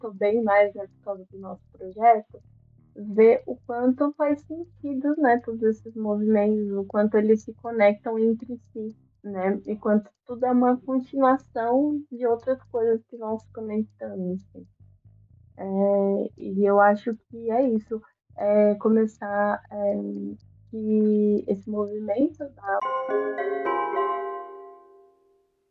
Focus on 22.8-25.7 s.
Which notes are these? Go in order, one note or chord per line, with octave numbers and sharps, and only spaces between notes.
C5 G5 C6
C#4 G#4 D#5
G4 C#5 F5
F4 A#4 C#5 G#5 C6
G4 C#5 F5 C6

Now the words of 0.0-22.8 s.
tô bem mais né, por causa do nosso projeto, ver o quanto faz sentido, né, todos esses movimentos, o quanto eles se conectam entre si, né, e quanto tudo é uma continuação de outras coisas que vão se conectando, assim. É, e eu acho que é isso, é começar é, que esse movimento da